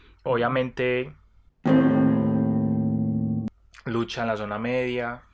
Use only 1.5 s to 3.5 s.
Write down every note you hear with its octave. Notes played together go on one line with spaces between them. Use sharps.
D#2 A2 C4